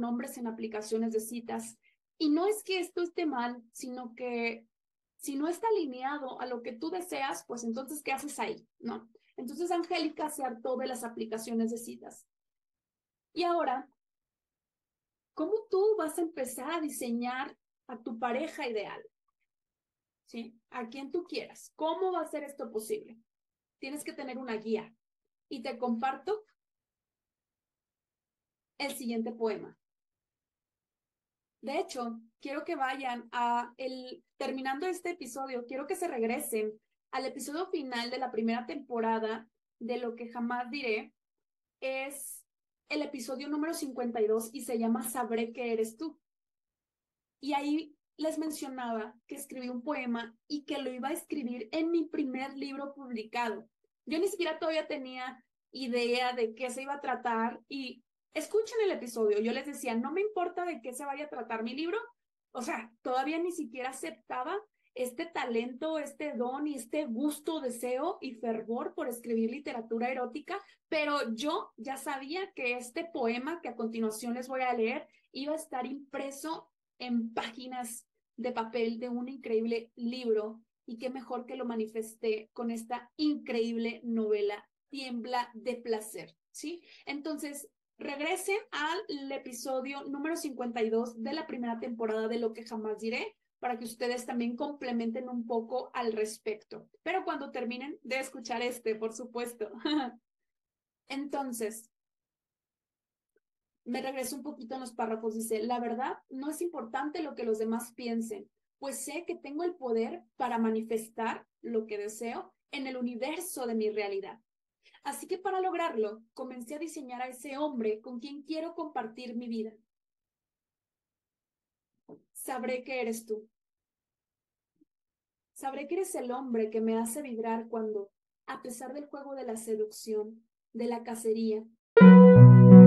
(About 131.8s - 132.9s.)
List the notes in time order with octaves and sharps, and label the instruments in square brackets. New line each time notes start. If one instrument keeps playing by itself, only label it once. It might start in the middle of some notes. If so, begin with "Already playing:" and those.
[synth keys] A#4
F#3 B4
B2
F#3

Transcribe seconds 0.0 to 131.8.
hombres en aplicaciones de citas. Y no es que esto esté mal, sino que si no está alineado a lo que tú deseas, pues entonces, ¿qué haces ahí? No. Entonces, Angélica se hartó de las aplicaciones de citas. Y ahora ¿Cómo tú vas a empezar a diseñar a tu pareja ideal? ¿Sí? A quien tú quieras. ¿Cómo va a ser esto posible? Tienes que tener una guía. Y te comparto el siguiente poema. De hecho, quiero que vayan a el terminando este episodio, quiero que se regresen al episodio final de la primera temporada de lo que jamás diré. Es el episodio número 52 y se llama Sabré que eres tú. Y ahí les mencionaba que escribí un poema y que lo iba a escribir en mi primer libro publicado. Yo ni siquiera todavía tenía idea de qué se iba a tratar y escuchen el episodio. Yo les decía, no me importa de qué se vaya a tratar mi libro. O sea, todavía ni siquiera aceptaba este talento, este don y este gusto, deseo y fervor por escribir literatura erótica, pero yo ya sabía que este poema que a continuación les voy a leer iba a estar impreso en páginas de papel de un increíble libro y qué mejor que lo manifesté con esta increíble novela Tiembla de placer, ¿sí? Entonces, regresen al episodio número 52 de la primera temporada de Lo que jamás diré para que ustedes también complementen un poco al respecto. Pero cuando terminen de escuchar este, por supuesto. Entonces, me regreso un poquito en los párrafos. Dice, la verdad, no es importante lo que los demás piensen, pues sé que tengo el poder para manifestar lo que deseo en el universo de mi realidad. Así que para lograrlo, comencé a diseñar a ese hombre con quien quiero compartir mi vida. Sabré que eres tú. Sabré que eres el hombre que me hace vibrar cuando, a pesar del juego de la seducción, de la cacería,